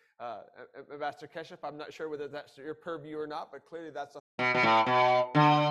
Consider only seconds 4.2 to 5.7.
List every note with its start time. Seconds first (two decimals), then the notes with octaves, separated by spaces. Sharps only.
4.39 B2
4.55 B2
4.63 A2
4.86 B2
5.35 D3